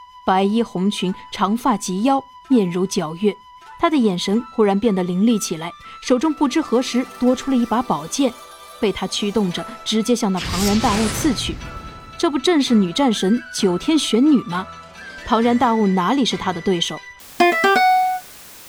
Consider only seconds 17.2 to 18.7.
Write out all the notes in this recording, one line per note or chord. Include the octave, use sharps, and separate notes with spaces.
F4
E5
G4
F#5